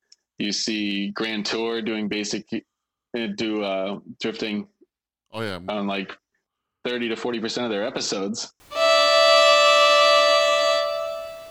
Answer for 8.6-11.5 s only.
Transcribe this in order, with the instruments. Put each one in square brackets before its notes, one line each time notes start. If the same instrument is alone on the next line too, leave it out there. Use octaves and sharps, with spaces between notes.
[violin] D5 E5